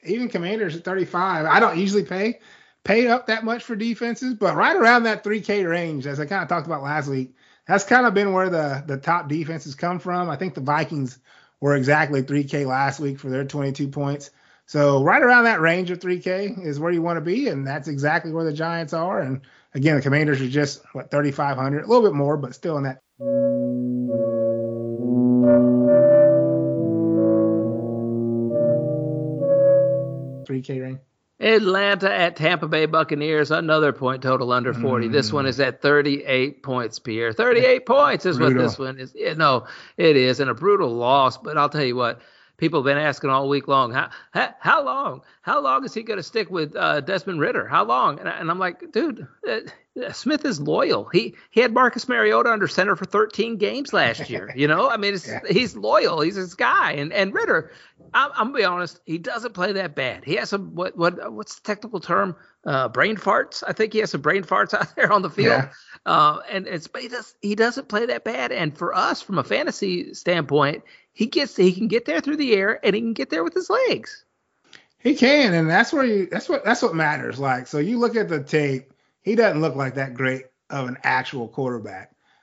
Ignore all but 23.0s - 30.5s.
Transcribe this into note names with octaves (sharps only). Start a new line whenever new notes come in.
B2 C#5
A#2 C#5
B2
D5
C3 E3 D5
A2 E3
C#5
A#2
C3 D#3 D5
C3 E3 C#5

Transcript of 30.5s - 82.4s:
3K range. Atlanta at Tampa Bay Buccaneers, another point total under 40. Mm. This one is at 38 points, Pierre. 38 points is brutal. what this one is. Yeah, no, it is, and a brutal loss. But I'll tell you what, people have been asking all week long, how how, how long? How long is he going to stick with uh, Desmond Ridder? How long? And, and I'm like, dude, uh, Smith is loyal. He he had Marcus Mariota under center for 13 games last year. You know, I mean, yeah. he's loyal. He's his guy. And and Ridder, I'm, I'm, gonna be honest, he doesn't play that bad. He has some what what what's the technical term? Uh, brain farts. I think he has some brain farts out there on the field. Yeah. Uh, and it's but he does he doesn't play that bad. And for us, from a fantasy standpoint, he gets he can get there through the air and he can get there with his legs. He can, and that's where you. That's what. That's what matters. Like, so you look at the tape. He doesn't look like that great of an actual quarterback,